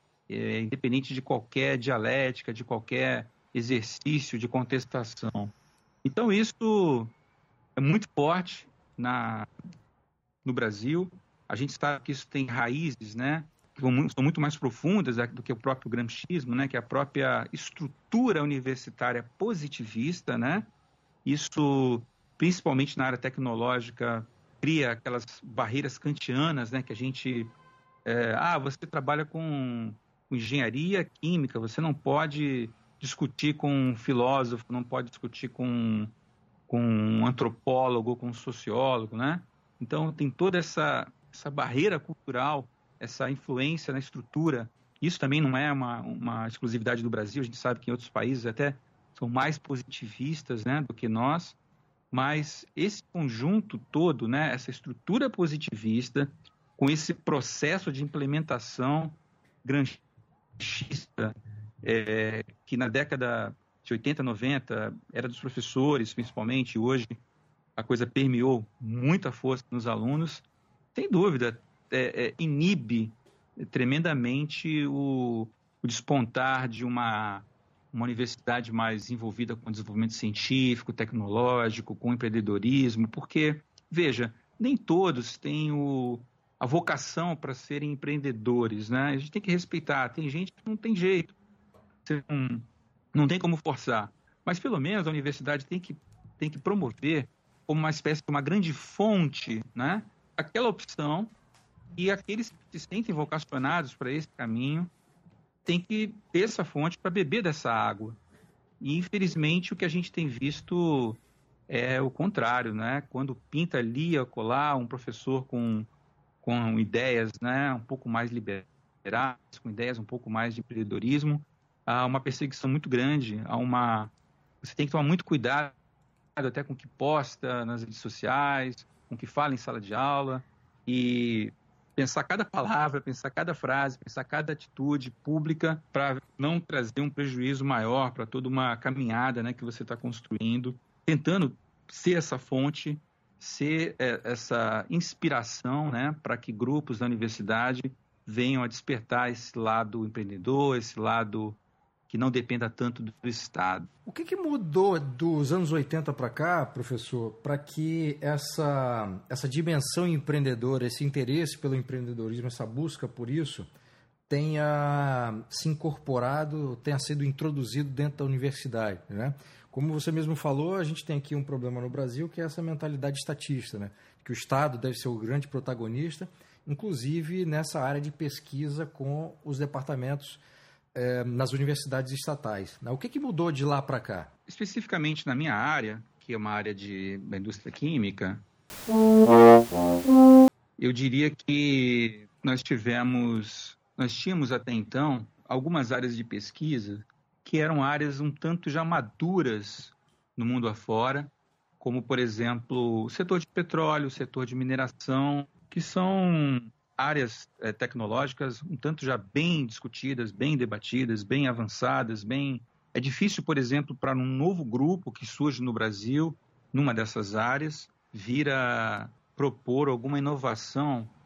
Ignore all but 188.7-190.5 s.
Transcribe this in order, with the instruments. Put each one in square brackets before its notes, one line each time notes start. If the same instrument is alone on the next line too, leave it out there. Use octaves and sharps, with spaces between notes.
[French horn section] A3
A#2
F2
C4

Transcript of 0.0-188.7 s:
É, independente de qualquer dialética, de qualquer exercício de contestação. Então isso é muito forte na, no Brasil. A gente sabe que isso tem raízes, né? Que são muito mais profundas do que o próprio gramscismo, né? Que é a própria estrutura universitária positivista, né? Isso, principalmente na área tecnológica, cria aquelas barreiras kantianas, né? Que a gente é, ah, você trabalha com engenharia química, você não pode discutir com um filósofo, não pode discutir com, com um antropólogo, com um sociólogo, né? Então tem toda essa, essa barreira cultural, essa influência na estrutura. Isso também não é uma, uma exclusividade do Brasil, a gente sabe que em outros países até são mais positivistas né, do que nós, mas esse conjunto todo, né, essa estrutura positivista, com esse processo de implementação machista, é, que na década de 80, 90 era dos professores, principalmente, hoje a coisa permeou muita força nos alunos, sem dúvida, é, é, inibe tremendamente o, o, despontar de uma, uma universidade mais envolvida com desenvolvimento científico, tecnológico, com empreendedorismo, porque, veja, nem todos têm o, a vocação para serem empreendedores, né? A gente tem que respeitar. Tem gente que não tem jeito, não, não tem como forçar. Mas pelo menos a universidade tem que, tem que promover como uma espécie de uma grande fonte, né? Aquela opção e aqueles que se sentem vocacionados para esse caminho têm que ter essa fonte para beber dessa água. E infelizmente o que a gente tem visto é o contrário, né? Quando pinta ali colar um professor com, com ideias, né, um pouco mais liberais, com ideias um pouco mais de empreendedorismo, há uma perseguição muito grande, há uma você tem que tomar muito cuidado até com o que posta nas redes sociais, com o que fala em sala de aula e pensar cada palavra, pensar cada frase, pensar cada atitude pública para não trazer um prejuízo maior para toda uma caminhada né, que você está construindo, tentando ser essa fonte, ser é, essa inspiração né, para que grupos da universidade venham a despertar esse lado empreendedor, esse lado que não dependa tanto do Estado. O que, que mudou dos anos 80 para cá, professor, para que essa, essa dimensão empreendedora, esse interesse pelo empreendedorismo, essa busca por isso, tenha se incorporado, tenha sido introduzido dentro da universidade, né? Como você mesmo falou, a gente tem aqui um problema no Brasil que é essa mentalidade estatista, né? Que o Estado deve ser o grande protagonista, inclusive nessa área de pesquisa com os departamentos é, nas universidades estatais. Né? O que, que mudou de lá para cá? Especificamente na minha área, que é uma área de, da indústria química,